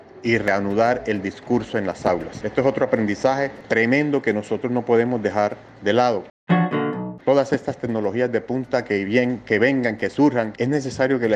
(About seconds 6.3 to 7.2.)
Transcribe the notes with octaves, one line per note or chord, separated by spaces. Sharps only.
E2 F3 D4 F#4 C#5
B2 D3 A#3
B1